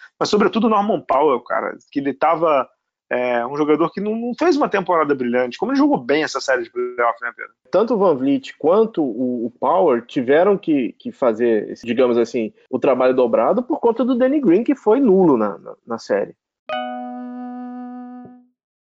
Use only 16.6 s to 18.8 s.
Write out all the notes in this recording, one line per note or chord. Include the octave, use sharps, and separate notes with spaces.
B3 D#5 F#5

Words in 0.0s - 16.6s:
mas sobretudo o Norman Powell, cara, que ele estava é, um jogador que não, não, fez uma temporada brilhante. Como ele jogou bem essa série de playoff, né, Pedro? Tanto o Van Vliet quanto o, o Power tiveram que, que fazer, digamos assim, o trabalho dobrado por conta do Danny Green, que foi nulo na, na, na série.